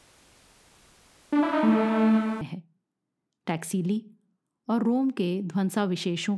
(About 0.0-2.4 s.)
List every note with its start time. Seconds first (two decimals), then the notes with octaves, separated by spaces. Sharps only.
1.32 D4
1.43 E4
1.53 D#4
1.63 A3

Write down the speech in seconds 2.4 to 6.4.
है। टैक्सी ली और रोम के ध्वंसा विशेषों